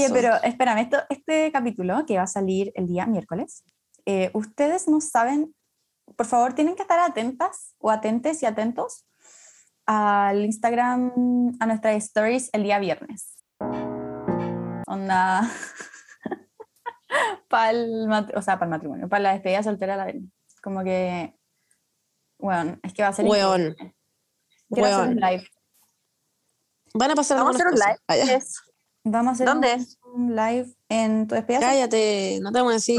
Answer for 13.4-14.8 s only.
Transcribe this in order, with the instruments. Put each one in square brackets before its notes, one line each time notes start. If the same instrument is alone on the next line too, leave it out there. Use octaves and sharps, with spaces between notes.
[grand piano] C#2 B2 G#3 D#4
A#2 F3 A#3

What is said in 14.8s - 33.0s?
Onda. para el, o sea, para el matrimonio, para la despedida soltera de la Belén. Como que. Bueno, es que va a ser. Weón. hacer un Weón. live. Van a pasar vamos a hacer un live. Ah, Vamos a hacer ¿Dónde? un, un live en tu despedida. Cállate, no te vamos a decir.